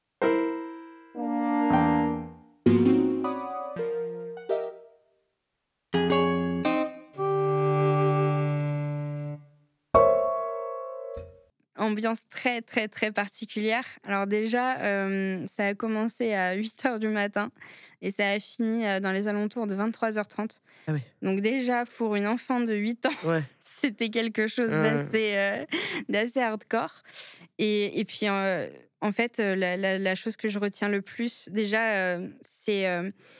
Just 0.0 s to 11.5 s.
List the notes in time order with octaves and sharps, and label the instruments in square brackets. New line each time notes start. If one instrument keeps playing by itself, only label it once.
[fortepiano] E4 A#4 C5
[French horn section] A#3 D4
[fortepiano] E2 G5
[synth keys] G#2 F3 A#3 B3 F4 F#4
C4 C#4 D#4 F#4
C#5 D5 F#5 B5 D6 D#6
F3 A#4
F#5
G4 A#4 D#5 E5
[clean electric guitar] F2 [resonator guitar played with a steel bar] G#4
[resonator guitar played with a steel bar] G#4 C#5
[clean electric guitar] C4 [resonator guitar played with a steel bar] D#4
[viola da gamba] D3 [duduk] G4
[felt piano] A#4 C5 C#5 E5 C#6